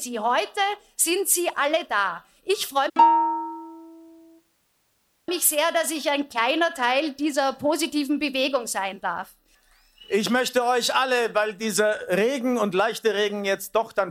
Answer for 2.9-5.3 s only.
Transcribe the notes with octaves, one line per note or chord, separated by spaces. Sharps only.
E4 A#5